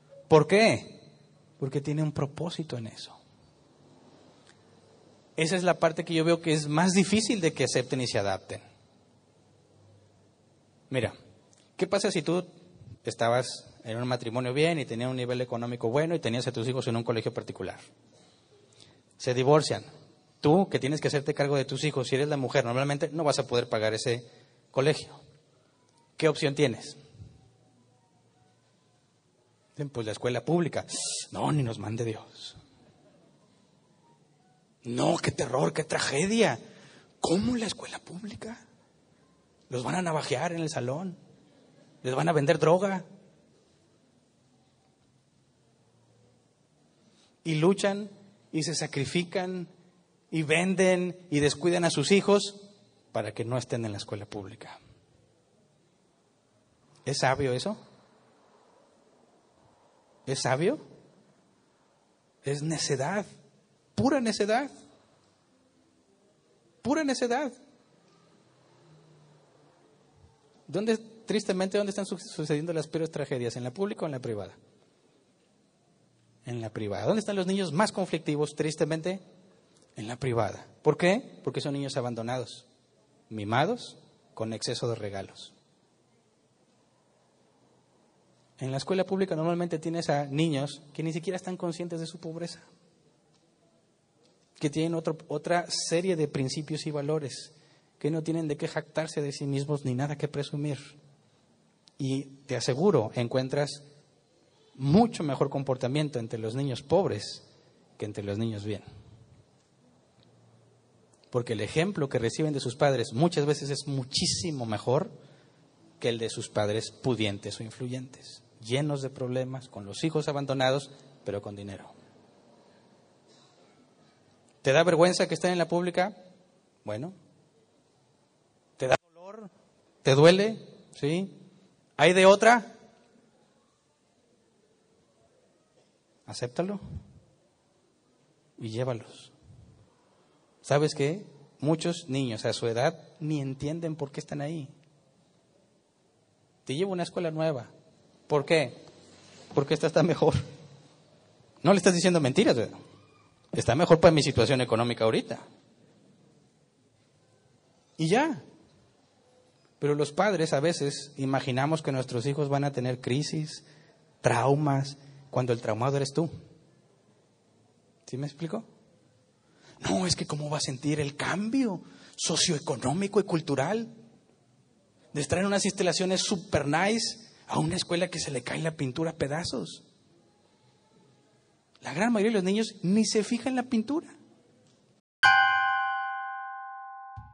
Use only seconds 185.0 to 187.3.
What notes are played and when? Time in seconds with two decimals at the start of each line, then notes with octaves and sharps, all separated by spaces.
185.23 G5 G#5 C6 F#6 G6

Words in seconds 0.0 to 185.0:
¿Por qué? Porque tiene un propósito en eso. Esa es la parte que yo veo que es más difícil de que acepten y se adapten. Mira, ¿qué pasa si tú estabas en un matrimonio bien y tenías un nivel económico bueno y tenías a tus hijos en un colegio particular? Se divorcian. Tú, que tienes que hacerte cargo de tus hijos, si eres la mujer, normalmente no vas a poder pagar ese colegio. ¿Qué opción tienes? Pues la escuela pública. No, ni nos mande Dios. No, qué terror, qué tragedia. ¿Cómo la escuela pública? Los van a navajear en el salón. Les van a vender droga. Y luchan y se sacrifican y venden y descuidan a sus hijos para que no estén en la escuela pública. ¿Es sabio eso? ¿Es sabio? Es necedad, pura necedad, pura necedad. ¿Dónde, tristemente, dónde están sucediendo las peores tragedias? ¿En la pública o en la privada? En la privada. ¿Dónde están los niños más conflictivos, tristemente? En la privada. ¿Por qué? Porque son niños abandonados, mimados, con exceso de regalos. En la escuela pública normalmente tienes a niños que ni siquiera están conscientes de su pobreza, que tienen otra serie de principios y valores, que no tienen de qué jactarse de sí mismos ni nada que presumir. Y te aseguro, encuentras mucho mejor comportamiento entre los niños pobres que entre los niños bien. Porque el ejemplo que reciben de sus padres muchas veces es muchísimo mejor que el de sus padres pudientes o influyentes llenos de problemas, con los hijos abandonados, pero con dinero. ¿Te da vergüenza que estén en la pública? Bueno. ¿Te da dolor? ¿Te duele? ¿Sí? ¿Hay de otra? Acéptalo y llévalos. ¿Sabes qué? Muchos niños a su edad ni entienden por qué están ahí. Te llevo a una escuela nueva, ¿Por qué? Porque esta está mejor. No le estás diciendo mentiras. Está mejor para mi situación económica ahorita. Y ya. Pero los padres a veces imaginamos que nuestros hijos van a tener crisis, traumas, cuando el traumado eres tú. ¿Sí me explico? No, es que cómo va a sentir el cambio socioeconómico y cultural de estar en unas instalaciones super nice a una escuela que se le cae la pintura a pedazos. La gran mayoría de los niños ni se fijan en la pintura.